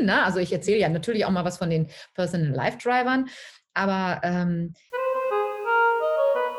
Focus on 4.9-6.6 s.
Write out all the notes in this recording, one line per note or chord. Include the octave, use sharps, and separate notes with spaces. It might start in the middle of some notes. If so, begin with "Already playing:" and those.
B4
C5
C5
G#4
A#4
D#5
C#5
B4